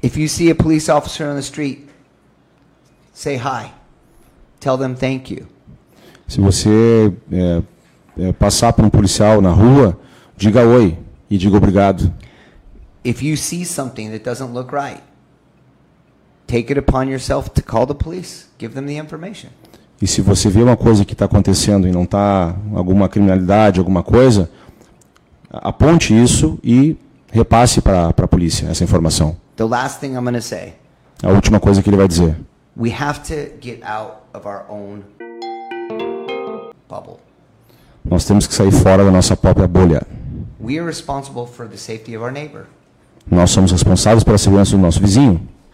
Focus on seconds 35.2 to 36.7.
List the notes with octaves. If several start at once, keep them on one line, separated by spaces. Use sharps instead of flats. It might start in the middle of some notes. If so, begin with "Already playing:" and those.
Already playing: A#3 F4
G5
F4
A3
A#3 G4
C4 A#4
A3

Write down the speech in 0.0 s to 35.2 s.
If you see a police officer on the street, say hi. Tell them thank you. Se você é, é, passar por um policial na rua, diga oi e diga obrigado. If you see something that doesn't look right, take it upon yourself to call the police. Give them the information. E se você vê uma coisa que está acontecendo e não está alguma criminalidade, alguma coisa, aponte isso e repasse para a polícia essa informação. The last thing I'm going to say A última coisa que ele vai dizer. we have to get out of our own